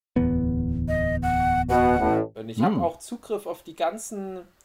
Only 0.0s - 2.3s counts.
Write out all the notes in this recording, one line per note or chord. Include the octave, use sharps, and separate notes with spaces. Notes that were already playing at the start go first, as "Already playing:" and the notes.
D1 E2 B3
D#5
F#5
B2 F#5
A1 A2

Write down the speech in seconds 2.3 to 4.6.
Und ich habe Hm. auch Zugriff auf die ganzen